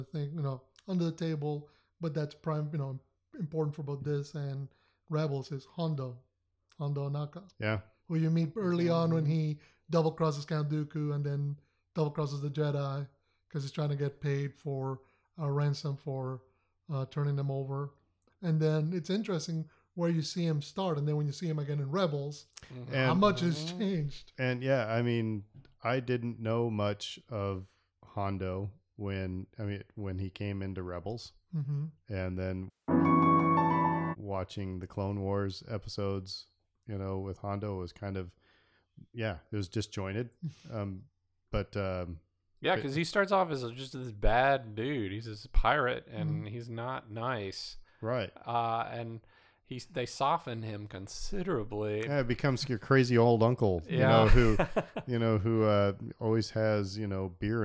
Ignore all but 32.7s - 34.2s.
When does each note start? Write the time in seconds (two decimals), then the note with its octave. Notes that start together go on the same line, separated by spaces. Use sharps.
32.88 F#2 E3 B3
33.05 C#6
33.22 C#6
33.39 C#6
33.57 A5
33.70 B5
33.84 A5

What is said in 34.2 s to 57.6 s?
watching the Clone Wars episodes, you know, with Hondo was kind of yeah, it was disjointed. Um, but um, Yeah, because he starts off as just this bad dude. He's this pirate, and Mhm. he's not nice. right, Uh, and he's they soften him considerably. yeah, it becomes your crazy old uncle, you Yeah. know, who you know who uh, always has you know beer